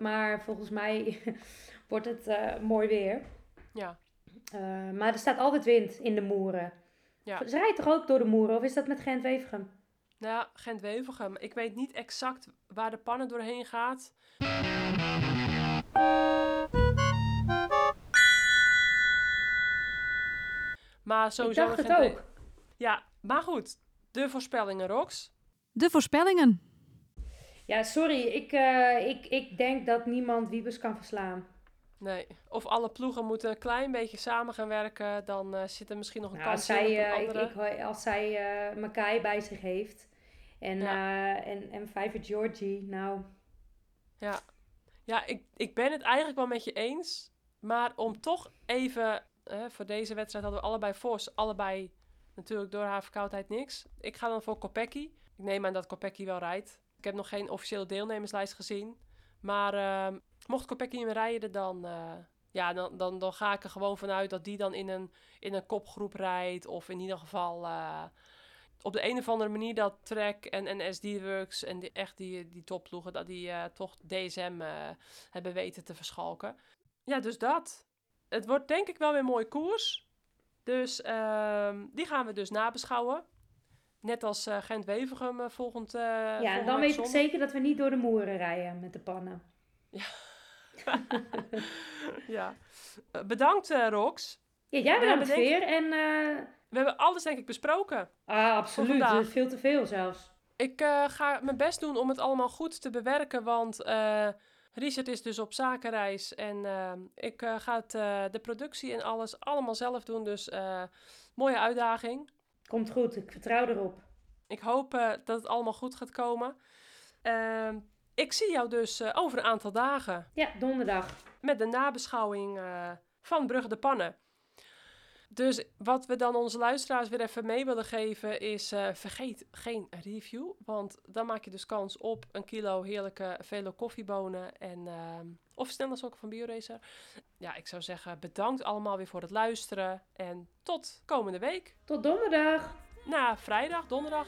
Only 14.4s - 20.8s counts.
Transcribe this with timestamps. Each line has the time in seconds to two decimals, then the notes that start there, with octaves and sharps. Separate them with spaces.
14.42 C#4 E5
14.63 F#3 D#4
14.98 E3 B3
15.21 C3 D#3
15.35 B2
15.47 D#2
15.96 D#4 C#5 G5
16.74 D2 A2 B4
16.98 C#5 C6 F#6
17.12 A#5
17.49 F4 G5
17.71 G#4 C#5 D5
18.14 F#6 A6 B6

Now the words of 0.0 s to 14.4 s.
maar volgens mij wordt het mooi weer. Ja. maar er staat altijd wind in de moeren. Ja. Ze rijdt toch ook door de moeren, of is dat met Gent-Wevergem? Nou, Gent-Wevergem. Ik weet niet exact waar de pannen doorheen gaat.